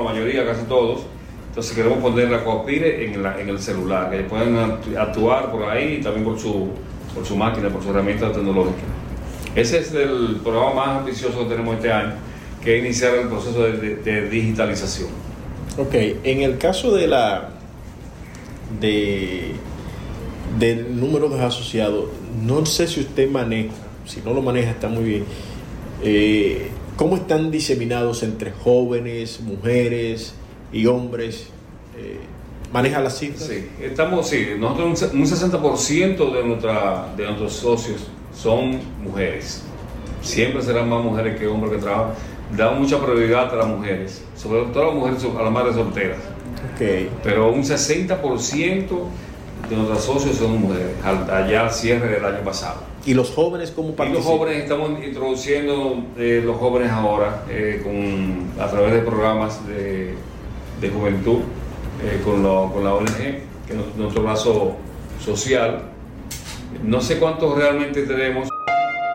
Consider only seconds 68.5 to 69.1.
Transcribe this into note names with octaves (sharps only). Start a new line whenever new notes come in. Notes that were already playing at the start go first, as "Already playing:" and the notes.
Already playing: D#6
F5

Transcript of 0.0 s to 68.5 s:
la mayoría, casi todos, entonces queremos poner la Coaspire en, el celular, que puedan actuar por ahí y también por su, por su máquina, por su herramienta tecnológica. Ese es el programa más ambicioso que tenemos este año, que es iniciar el proceso de, digitalización. Ok, en el caso de la de del número de asociados, no sé si usted maneja, si no lo maneja está muy bien, eh, ¿cómo están diseminados entre jóvenes, mujeres y hombres? Eh, ¿Maneja las cifras? Sí, estamos, sí, nosotros un 60% de, nuestra, de nuestros socios son mujeres. Siempre serán más mujeres que hombres que trabajan. Damos mucha prioridad a las mujeres, sobre todo a las mujeres, a las madres solteras. Okay. Pero un 60% de nuestros socios son mujeres, allá al cierre del año pasado. ¿Y los jóvenes cómo participan? Y los jóvenes estamos introduciendo eh, los jóvenes ahora eh, con, a través de programas de, de juventud eh, con, lo, con la ONG, que es nuestro brazo social no sé cuántos realmente tenemos,